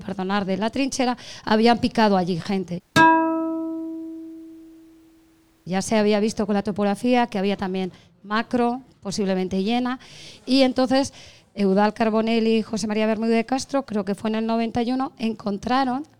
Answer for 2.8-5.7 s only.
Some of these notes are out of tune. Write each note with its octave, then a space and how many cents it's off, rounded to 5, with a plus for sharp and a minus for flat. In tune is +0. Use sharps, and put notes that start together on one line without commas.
E4 -25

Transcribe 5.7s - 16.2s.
Ya se había visto con la topografía que había también macro, posiblemente llena, y entonces Eudal Carbonelli y José María Bermúdez de Castro, creo que fue en el 91, encontraron